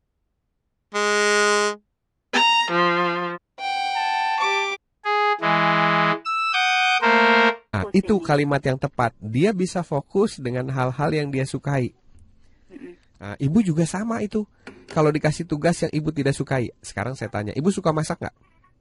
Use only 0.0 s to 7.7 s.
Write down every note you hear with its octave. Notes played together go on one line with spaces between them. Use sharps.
G#3
A#5
F3
F#5 G5
A5
G4 D6
G#4
E3 G#3
E6
F#5 D6 D#6 G6
A3 A#3 A#4 C5